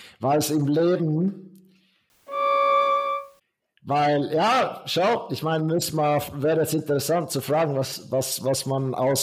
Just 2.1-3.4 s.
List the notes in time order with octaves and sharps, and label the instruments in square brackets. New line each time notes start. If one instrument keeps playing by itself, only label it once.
[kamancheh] C#5 D6